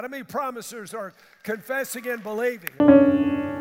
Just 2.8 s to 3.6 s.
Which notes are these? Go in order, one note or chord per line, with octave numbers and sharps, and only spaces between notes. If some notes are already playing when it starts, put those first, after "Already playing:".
Already playing: D4
C#4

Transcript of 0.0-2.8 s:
How many promisers are confessing and believing?